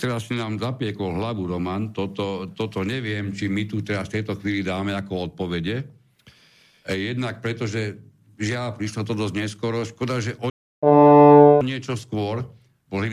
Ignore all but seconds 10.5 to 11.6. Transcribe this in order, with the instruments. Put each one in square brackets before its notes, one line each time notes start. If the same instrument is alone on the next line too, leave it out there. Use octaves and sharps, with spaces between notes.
[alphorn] D3